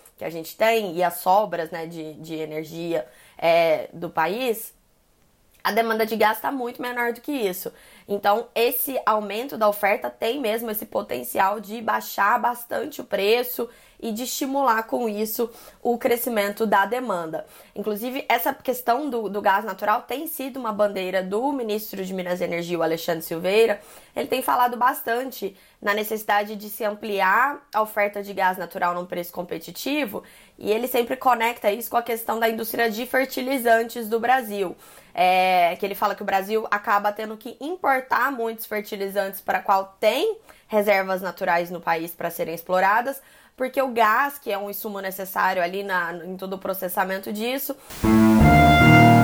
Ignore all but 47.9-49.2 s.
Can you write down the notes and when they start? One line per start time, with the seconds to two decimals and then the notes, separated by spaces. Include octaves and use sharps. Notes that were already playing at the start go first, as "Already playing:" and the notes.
48.04 A2
48.40 D#2 D3 F5
48.80 A#2 D#3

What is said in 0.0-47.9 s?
que a gente tem e as sobras né, de, de energia é, do país, a demanda de gás está muito menor do que isso. Então, esse aumento da oferta tem mesmo esse potencial de baixar bastante o preço e de estimular com isso o crescimento da demanda. Inclusive, essa questão do, do gás natural tem sido uma bandeira do ministro de Minas e Energia, o Alexandre Silveira. Ele tem falado bastante na necessidade de se ampliar a oferta de gás natural num preço competitivo e ele sempre conecta isso com a questão da indústria de fertilizantes do Brasil. É, que ele fala que o Brasil acaba tendo que importar muitos fertilizantes para qual tem reservas naturais no país para serem exploradas, porque o gás, que é um insumo necessário ali na, em todo o processamento disso,